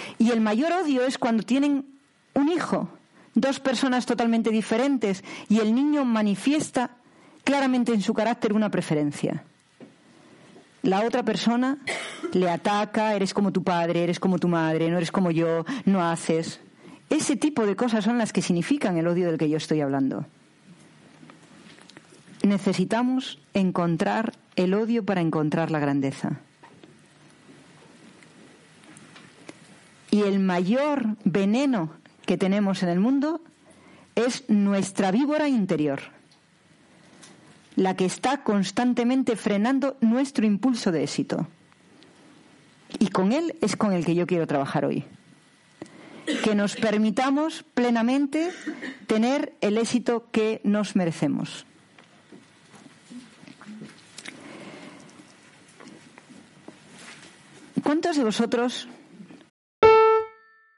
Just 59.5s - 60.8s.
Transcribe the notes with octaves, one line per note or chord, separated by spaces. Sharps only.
A4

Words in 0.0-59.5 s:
Y el mayor odio es cuando tienen un hijo, dos personas totalmente diferentes, y el niño manifiesta claramente en su carácter una preferencia. La otra persona le ataca, eres como tu padre, eres como tu madre, no eres como yo, no haces. Ese tipo de cosas son las que significan el odio del que yo estoy hablando. Necesitamos encontrar el odio para encontrar la grandeza. Y el mayor veneno que tenemos en el mundo es nuestra víbora interior, la que está constantemente frenando nuestro impulso de éxito. Y con él es con el que yo quiero trabajar hoy que nos permitamos plenamente tener el éxito que nos merecemos. ¿Cuántos de vosotros